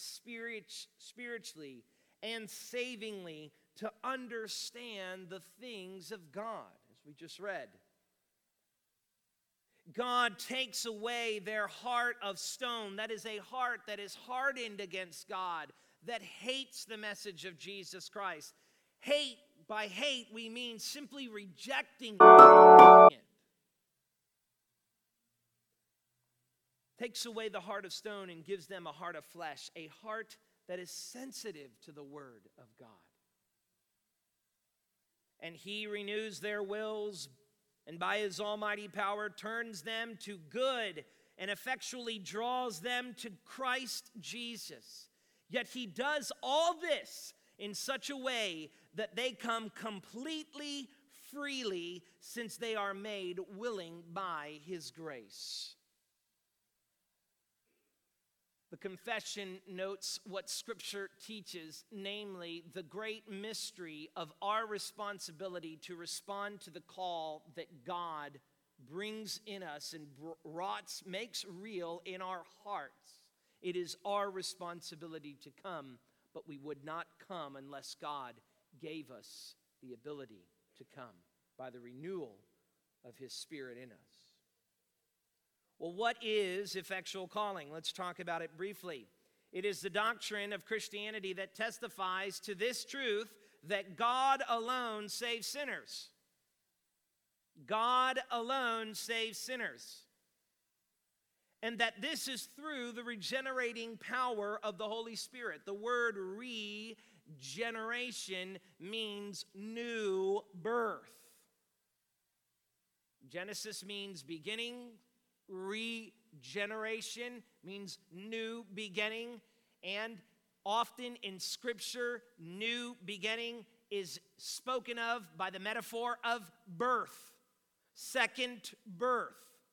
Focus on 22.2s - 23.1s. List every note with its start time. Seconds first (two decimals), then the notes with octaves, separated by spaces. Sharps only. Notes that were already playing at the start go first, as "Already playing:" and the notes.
Already playing: F#3 A3 D4 F#5 D6
22.39 E6
22.79 D6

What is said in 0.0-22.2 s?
spirit, spiritually and savingly to understand the things of God, as we just read. God takes away their heart of stone. That is a heart that is hardened against God, that hates the message of Jesus Christ. Hate, by hate, we mean simply rejecting